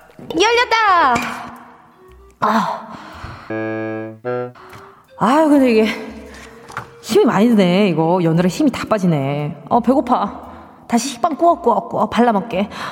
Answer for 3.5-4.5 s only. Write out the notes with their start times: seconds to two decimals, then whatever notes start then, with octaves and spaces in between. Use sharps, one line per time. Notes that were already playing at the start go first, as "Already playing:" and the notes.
Already playing: A2
4.25 B2